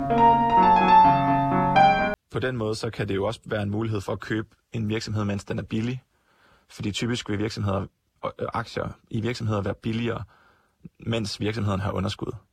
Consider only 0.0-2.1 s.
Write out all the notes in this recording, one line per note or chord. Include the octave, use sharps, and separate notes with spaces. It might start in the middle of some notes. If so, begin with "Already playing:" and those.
Already playing: C#3
A#3
A#5
A#3
A#5
F#3
A5
F#3 G#5
A5
C#3
C#3
F#3
G#3 G5
G#3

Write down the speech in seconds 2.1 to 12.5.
På den måde, så kan det jo også være en mulighed for at købe en virksomhed, mens den er billig. Fordi typisk vil virksomheder, aktier i virksomheder være billigere, mens virksomheden har underskud.